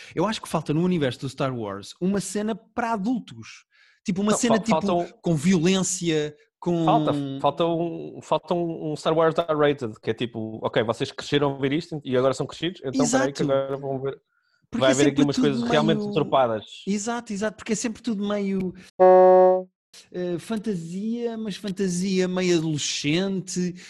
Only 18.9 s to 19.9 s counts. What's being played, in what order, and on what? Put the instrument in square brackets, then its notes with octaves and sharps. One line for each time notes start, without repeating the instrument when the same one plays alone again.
[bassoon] F#3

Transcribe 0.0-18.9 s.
Eu acho que falta no universo do Star Wars uma cena para adultos. Tipo, uma Não, cena tipo um- com violência, com. Falta, falta, um, falta um Star Wars R-rated, que é tipo, ok, vocês cresceram a ver isto e agora são crescidos, então peraí que Exato. agora vão ver. Porque vai é haver aqui umas coisas realmente meio- tropadas. Exato, exato, porque é sempre tudo meio